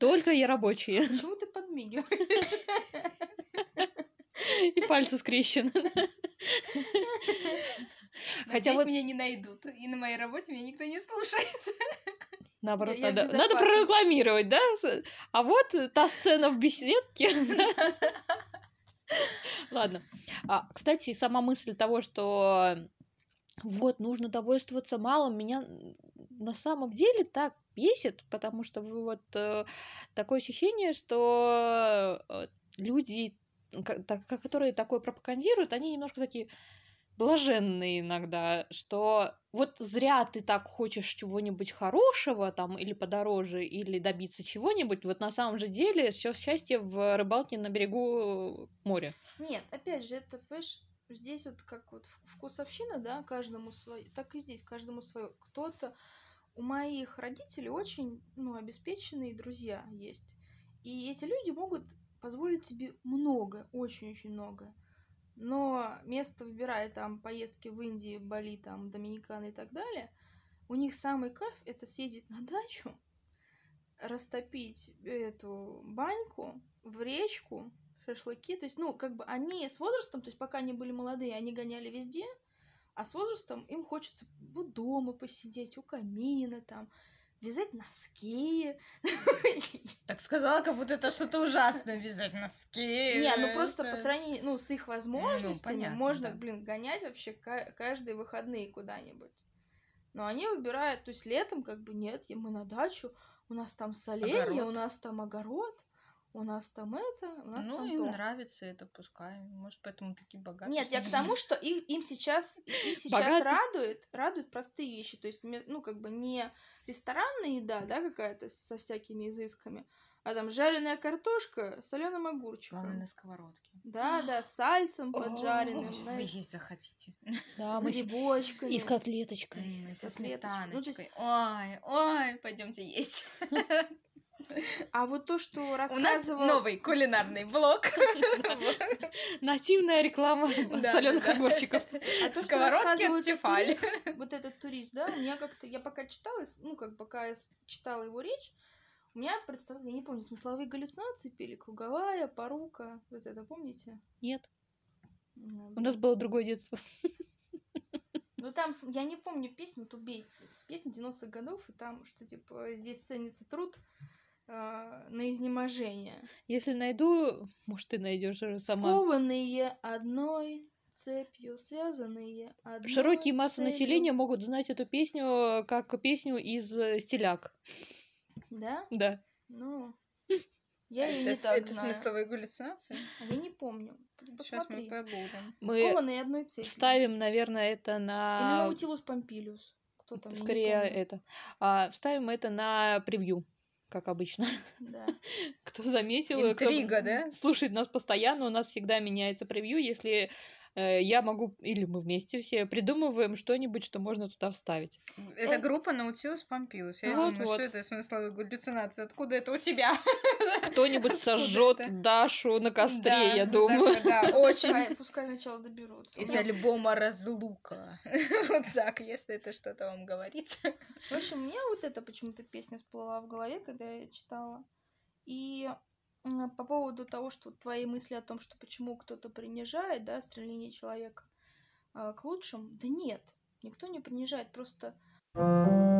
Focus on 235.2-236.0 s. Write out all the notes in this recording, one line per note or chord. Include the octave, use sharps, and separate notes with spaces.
F3
G3